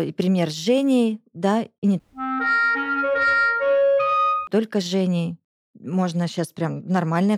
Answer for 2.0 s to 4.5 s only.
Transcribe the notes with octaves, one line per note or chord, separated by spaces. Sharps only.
C4
A#4
C#4
C#5
A#4
C#5
D#6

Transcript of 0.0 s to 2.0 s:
и пример с Женей, да, и не